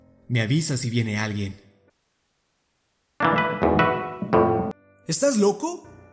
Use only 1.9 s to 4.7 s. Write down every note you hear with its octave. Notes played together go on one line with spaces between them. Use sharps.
E3 A#3 D4
B4 E5
G#1 E2
F#4 B4 E5
F2 A2 F3